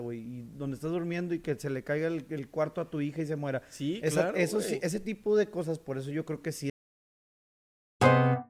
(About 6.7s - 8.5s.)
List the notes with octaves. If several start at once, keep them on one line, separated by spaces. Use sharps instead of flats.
C3 B3 G#4 C5 D#5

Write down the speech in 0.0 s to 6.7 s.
güey. Y donde estás durmiendo y que se le caiga el, el cuarto a tu hija y se muera. Sí, Esa- claro, eso sí, ese tipo de cosas, por eso yo creo que sí